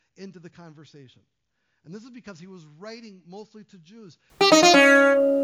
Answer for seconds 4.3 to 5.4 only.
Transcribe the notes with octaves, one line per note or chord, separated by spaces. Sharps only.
G4
D#4
F4
C#4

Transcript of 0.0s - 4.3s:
into the conversation. And this is because he was writing mostly to Jews.